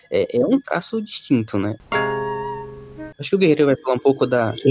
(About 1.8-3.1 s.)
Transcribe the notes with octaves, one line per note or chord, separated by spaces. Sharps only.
C3 G#3 F5 A#5 C#6 G#6
D#4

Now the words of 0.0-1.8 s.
É, é um traço distinto, né?